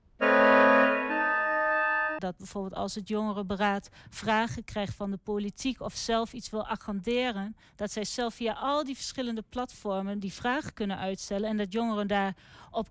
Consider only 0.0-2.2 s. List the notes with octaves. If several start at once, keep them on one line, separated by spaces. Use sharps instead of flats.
A3 C4 B4 C#5 D#5 F6
D#4 A5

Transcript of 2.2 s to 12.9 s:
Dat bijvoorbeeld als het jongerenberaad vragen krijgt van de politiek of zelf iets wil agenderen, dat zij zelf via al die verschillende platformen die vragen kunnen uitstellen en dat jongeren daarop